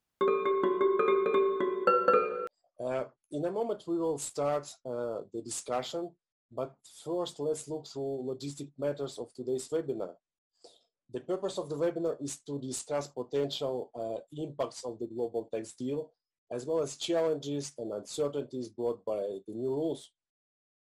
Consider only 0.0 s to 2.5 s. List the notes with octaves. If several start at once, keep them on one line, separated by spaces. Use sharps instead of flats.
G4
A4
G4
F#4
G4
A4
G4
A4
G4
F#4
B4
B4
A4